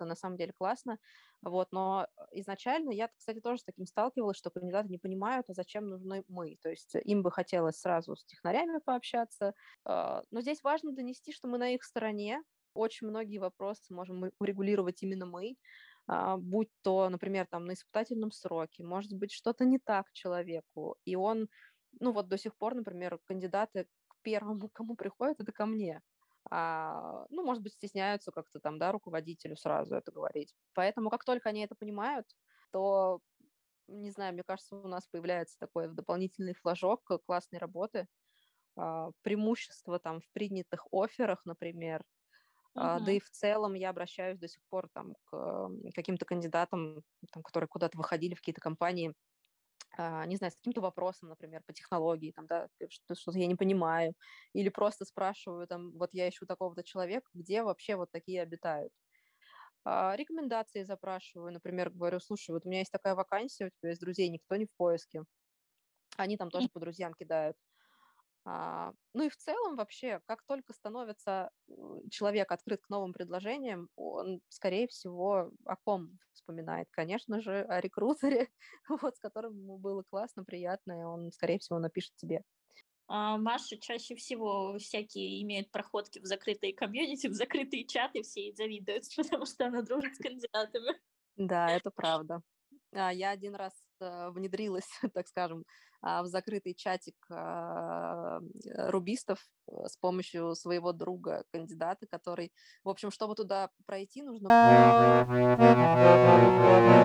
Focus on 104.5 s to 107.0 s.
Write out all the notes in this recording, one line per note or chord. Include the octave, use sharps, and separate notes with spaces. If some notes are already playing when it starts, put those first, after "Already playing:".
Already playing: A#3
B2
B2
B2
B2 A#3
E3
B2
F3
A#2 F3
F#3
A#2
F#3
B2 F#3